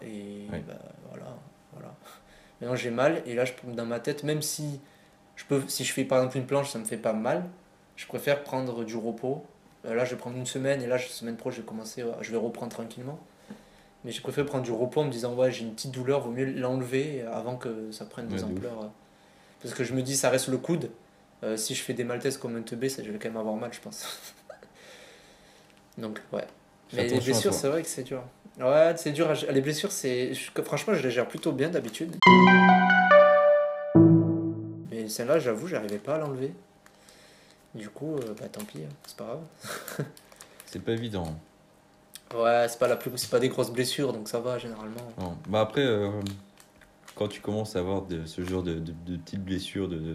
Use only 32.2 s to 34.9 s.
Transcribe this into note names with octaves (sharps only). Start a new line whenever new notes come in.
C6
B2 F#3 B5
G5
F#5
F#5
D5
A2 E3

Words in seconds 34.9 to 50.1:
Mais celle-là, j'avoue, j'arrivais pas à l'enlever. Du coup, euh, bah tant pis, hein, c'est pas grave. C'est pas évident. Ouais, c'est pas, la plus... c'est pas des grosses blessures, donc ça va généralement. Non. Bah après, euh, quand tu commences à avoir de, ce genre de, de- de petites blessures, de, de